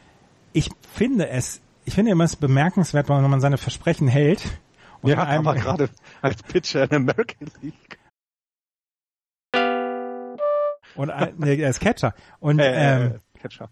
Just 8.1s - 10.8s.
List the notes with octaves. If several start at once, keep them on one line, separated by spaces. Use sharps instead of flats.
B3 G4 F5
D5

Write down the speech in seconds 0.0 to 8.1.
Ich finde es ich finde immer es bemerkenswert, wenn man seine Versprechen hält. Und ja, aber gerade als Pitcher in American League.